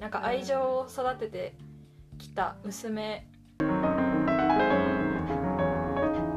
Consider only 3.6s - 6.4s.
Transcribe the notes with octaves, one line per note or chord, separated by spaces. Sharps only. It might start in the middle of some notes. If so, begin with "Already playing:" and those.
Already playing: D#3 C4 C#5
F#3
F#2 D#5
C4
D#3
C4 E5
D#3 F#5
G#5
G#3 C5
F#2 C#5
C4
D#3
E2
C#3
F#3
E2 C#5
E2
C#3
C#5
D#4 D#5
E3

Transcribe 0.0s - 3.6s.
なんか愛情を育ててきた娘